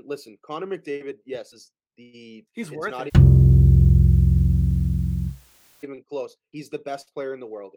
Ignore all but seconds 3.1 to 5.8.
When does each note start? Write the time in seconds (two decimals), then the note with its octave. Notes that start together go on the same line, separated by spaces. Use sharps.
3.15 C2 F2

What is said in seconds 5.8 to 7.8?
even close. He's the best player in the world.